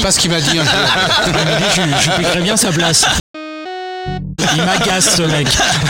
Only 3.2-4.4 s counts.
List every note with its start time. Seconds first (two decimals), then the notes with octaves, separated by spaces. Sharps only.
3.34 D#4
3.65 F#4
4.06 G1 D3 F#3